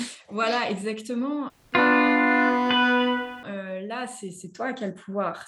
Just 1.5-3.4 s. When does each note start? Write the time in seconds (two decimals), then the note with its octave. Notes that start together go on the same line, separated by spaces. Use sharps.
1.75 B3 D4 F4
2.71 B4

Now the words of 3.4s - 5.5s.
Euh, là, c'est toi qui as le pouvoir.